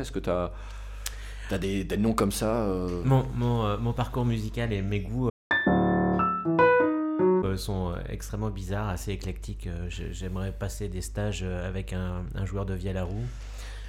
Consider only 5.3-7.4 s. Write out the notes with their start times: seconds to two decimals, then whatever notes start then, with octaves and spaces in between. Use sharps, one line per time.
5.51 A6
5.67 D1
6.19 E6
6.45 E3
6.59 B4
6.80 D#4
7.19 F#3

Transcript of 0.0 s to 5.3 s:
Est-ce que tu as, des, des noms comme ça euh, Mon, mon, euh, mon parcours musical et mes goûts